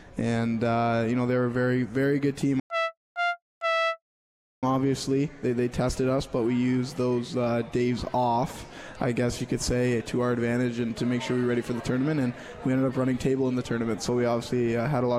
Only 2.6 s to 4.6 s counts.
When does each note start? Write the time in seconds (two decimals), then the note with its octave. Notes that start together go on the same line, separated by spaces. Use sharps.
2.73 E5
3.18 F5
3.63 E5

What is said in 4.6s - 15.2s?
Obviously, they, they tested us, but we used those uh, days off. I guess you could say to our advantage and to make sure we were ready for the tournament. And we ended up running table in the tournament, so we obviously uh, had a lot